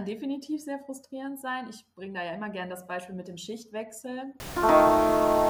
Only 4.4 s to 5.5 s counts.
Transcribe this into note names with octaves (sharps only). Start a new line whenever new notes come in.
F4
A3
D#3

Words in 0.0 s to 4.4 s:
definitiv sehr frustrierend sein. Ich bringe da ja immer gern das Beispiel mit dem Schichtwechsel,